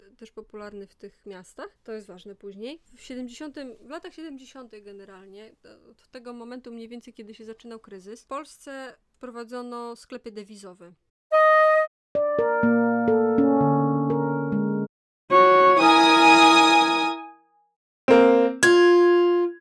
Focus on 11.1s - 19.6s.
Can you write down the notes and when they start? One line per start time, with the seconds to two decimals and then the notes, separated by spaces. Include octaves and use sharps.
11.32 D#5
12.15 D5
12.39 A#4
12.63 A#3
13.08 A4
13.38 C#4
13.61 D3
14.10 A#4
14.52 G#3
15.32 F#4 C#5
15.80 E4 A#4 G#5 D#6
18.08 A#3 C4
18.63 F4 G#6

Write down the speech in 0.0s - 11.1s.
też popularny w tych miastach. To jest ważne później. W 70, w latach 70. generalnie, od tego momentu mniej więcej, kiedy się zaczynał kryzys, w Polsce wprowadzono sklepy dewizowe.